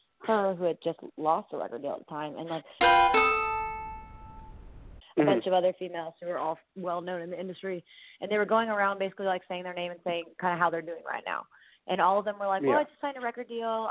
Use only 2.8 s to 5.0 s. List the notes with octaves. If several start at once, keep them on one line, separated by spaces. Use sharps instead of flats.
F4 B4 G5
A4 D#6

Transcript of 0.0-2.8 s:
her who had just lost a record deal at the time, and like